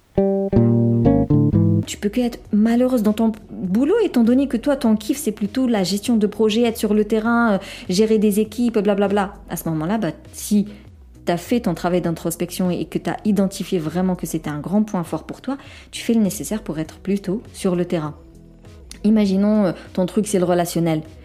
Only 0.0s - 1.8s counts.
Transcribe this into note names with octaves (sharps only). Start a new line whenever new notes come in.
G3
A#2 G3
G#1 A#3 C#4
A2 D3
G#2 E3